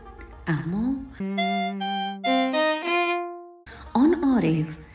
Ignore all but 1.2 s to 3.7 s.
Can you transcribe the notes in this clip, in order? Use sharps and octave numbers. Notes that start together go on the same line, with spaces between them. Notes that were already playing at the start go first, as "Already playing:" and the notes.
Already playing: G3
F5
G5
C4 F5
D#4 D#5
F4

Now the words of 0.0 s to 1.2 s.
اما